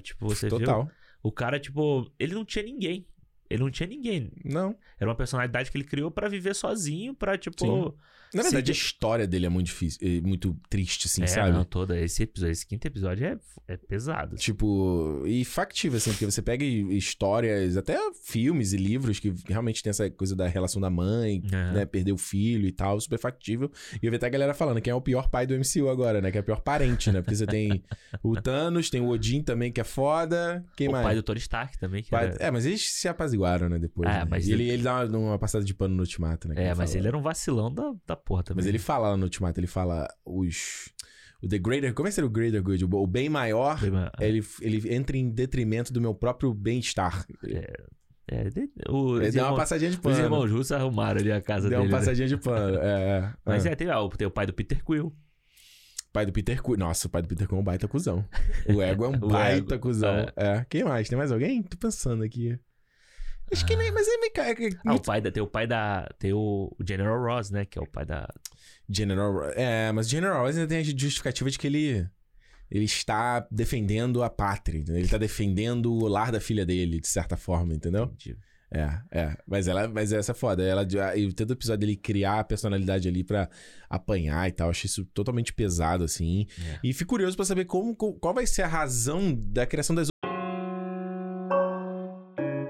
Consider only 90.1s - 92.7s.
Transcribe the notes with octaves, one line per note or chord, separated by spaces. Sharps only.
F#3 F4 G4 F5
C#5 A#5 C#6
C#3 E4 D5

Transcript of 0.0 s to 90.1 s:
Tipo, você Total. viu. O cara, tipo, ele não tinha ninguém. Ele não tinha ninguém. Não. Era uma personalidade que ele criou pra viver sozinho, pra, tipo. Sim. Na verdade, a história dele é muito difícil, é muito triste, assim, é, sabe? não, toda. Esse episódio, esse quinto episódio é, é pesado. Tipo, e factível, assim, porque você pega histórias, até filmes e livros que realmente tem essa coisa da relação da mãe, É. né? Perder o filho e tal, super factível. E eu vi até a galera falando quem é o pior pai do MCU agora, né? Que é o pior parente, né? Porque você tem o Thanos, tem o Odin também, que é foda. Quem o mais? pai do Tony Stark também, que Pai- É, mas eles se apaziguaram, né? Depois. É, né? mas E ele, ele- ele dá uma, uma passada de pano no Ultimato, né? É, mas fala. ele era um vacilão da, da porra também. Mas ele fala lá no Ultimato, ele fala os. O The Greater. Como é que seria o Greater Good? O bem maior. Bem ma- Ele, ele entra em detrimento do meu próprio bem-estar. É, de- o, Ele os deu uma irmãos- passadinha de Os pano. irmãos russos arrumaram ali a casa Deu dele. uma né? passadinha de pano. É, é. Mas Ah. é, tem, ah, o- tem o pai do Peter Quill. Pai do Peter Quill. Nossa, o pai do Peter Quill é um baita cuzão. O Ego é um baita Ego, cuzão. é. É. Quem mais? Tem mais alguém? Tô pensando aqui. Acho que nem. Mas é meio. é que- Ah, o pai da, tem o pai da. Tem o, General Ross, né? Que é o pai da. General. Ro- É, mas General Ross ainda tem a justificativa de que ele. Ele está defendendo a pátria. entendeu? Ele está defendendo o lar da filha dele, de certa forma, entendeu? É, é. Mas ela, mas essa é foda. Ela, e todo episódio dele criar a personalidade ali pra apanhar e tal. Eu achei isso totalmente pesado, assim. É. E fico curioso pra saber como, co- qual vai ser a razão da criação das